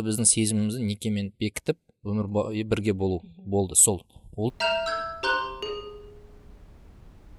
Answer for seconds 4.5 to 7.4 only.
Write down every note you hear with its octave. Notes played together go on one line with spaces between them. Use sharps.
E5 A#5 F6 G6 E7 F7
E6 G6 G#6
G4 C5 A#5 C6 F#6 G6
G#4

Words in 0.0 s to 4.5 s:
біздің сезімімізді некемен бекітіп өмір бірге болу болды сол. Ол